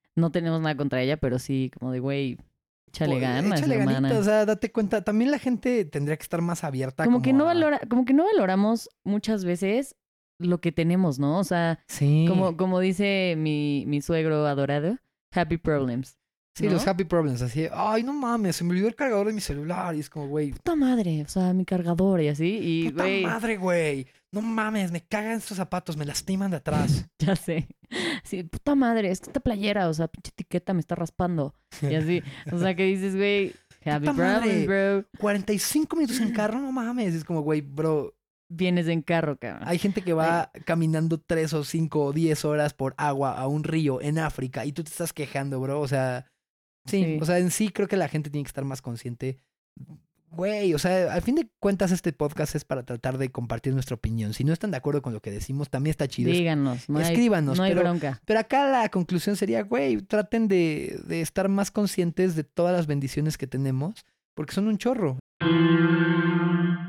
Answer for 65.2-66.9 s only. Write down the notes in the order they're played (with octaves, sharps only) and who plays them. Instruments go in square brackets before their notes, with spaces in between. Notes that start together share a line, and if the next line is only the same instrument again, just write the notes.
[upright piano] E3 [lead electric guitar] F3